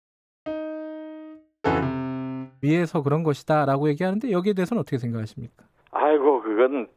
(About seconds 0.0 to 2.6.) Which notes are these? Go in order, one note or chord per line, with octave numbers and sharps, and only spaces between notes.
D#4
F2 C#3 E3 F#4 A4
C3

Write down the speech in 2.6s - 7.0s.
위해서 그런 것이다라고 얘기하는데 여기에 대해서는 어떻게 생각하십니까? 아이고, 그건